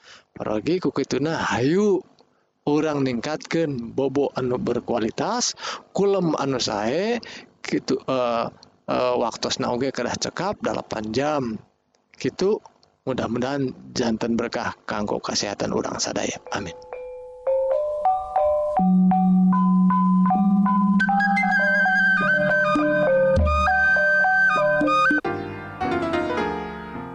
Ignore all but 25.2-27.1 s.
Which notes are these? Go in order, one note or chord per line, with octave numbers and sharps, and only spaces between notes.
G#1 G2 D#3 F4 G4
F#1 E2 C#3 E3 F#4
F4
E4
D#4 F4
B4
D2 D3 F3 G#4 A#4
C3 F3